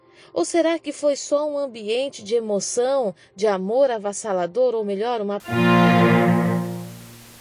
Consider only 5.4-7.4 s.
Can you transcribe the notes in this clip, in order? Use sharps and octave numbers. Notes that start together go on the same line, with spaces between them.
A#2 F3 F4